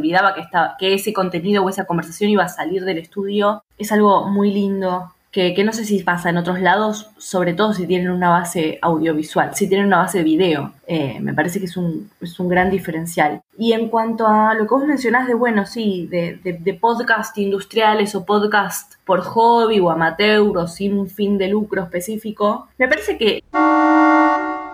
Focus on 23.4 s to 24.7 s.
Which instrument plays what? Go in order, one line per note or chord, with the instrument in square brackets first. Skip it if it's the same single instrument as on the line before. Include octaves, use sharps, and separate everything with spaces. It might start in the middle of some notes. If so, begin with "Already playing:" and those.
[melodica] D4 F#4 F5 [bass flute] D#4